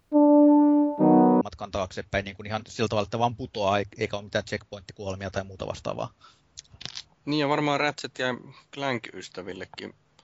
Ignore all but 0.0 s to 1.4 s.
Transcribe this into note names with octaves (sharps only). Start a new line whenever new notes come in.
D4
D#3 F#3 B3 D#4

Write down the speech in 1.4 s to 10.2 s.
matkan taaksepäin, niin kuin ihan sillä tavalla, että vaan putoaa, eikä ole mitään checkpointtikuolemia tai muuta vastaavaa. Niin ja varmaan Ratchet ja Clank-ystävillekin